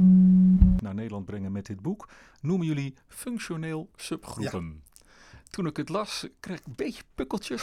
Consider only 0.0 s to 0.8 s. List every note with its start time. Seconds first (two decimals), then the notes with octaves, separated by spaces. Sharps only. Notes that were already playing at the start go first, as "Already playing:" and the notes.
Already playing: F#3
0.61 F#3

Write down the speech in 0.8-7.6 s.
naar Nederland brengen met dit boek, noemen jullie functioneel subgroepen. Toen ik het las, kreeg ik een beetje pukkeltjes.